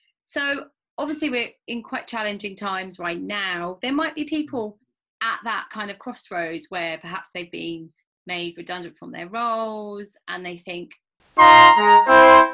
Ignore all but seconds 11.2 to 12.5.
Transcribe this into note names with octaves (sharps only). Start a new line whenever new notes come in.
D#4 F4 A#5 C6
G#3 A#5
C4 E4 C5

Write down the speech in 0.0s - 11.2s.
so obviously we're in quite challenging times right now. There might be people at that kind of crossroads where perhaps they've been made redundant from their roles and they think